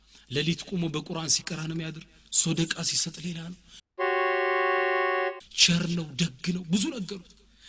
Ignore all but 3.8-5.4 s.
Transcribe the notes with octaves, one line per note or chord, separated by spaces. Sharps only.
F#4 G4 C#5 C6